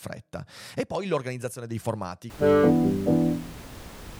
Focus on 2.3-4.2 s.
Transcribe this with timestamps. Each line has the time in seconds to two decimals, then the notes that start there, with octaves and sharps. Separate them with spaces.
2.41 G2 D3
2.63 E3 B3 D4
2.84 G2
3.06 E3 B3 D4